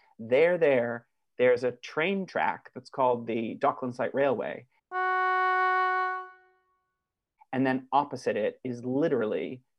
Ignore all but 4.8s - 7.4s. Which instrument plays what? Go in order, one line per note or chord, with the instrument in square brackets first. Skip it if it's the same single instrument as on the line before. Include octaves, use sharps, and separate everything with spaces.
[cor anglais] F#4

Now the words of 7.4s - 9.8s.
And then opposite it is literally